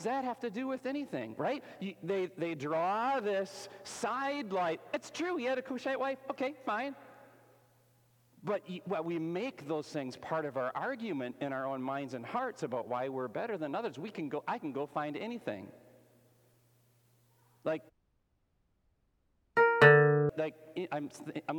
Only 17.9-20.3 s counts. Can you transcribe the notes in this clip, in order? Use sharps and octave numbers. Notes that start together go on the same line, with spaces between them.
A#4
D3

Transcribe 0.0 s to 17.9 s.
that have to do with anything, right? You, they, they draw this side light. It's true, he had a Cushite wife. Okay, fine. But well, we make those things part of our argument in our own minds and hearts about why we're better than others. We can go, I can go find anything. Like,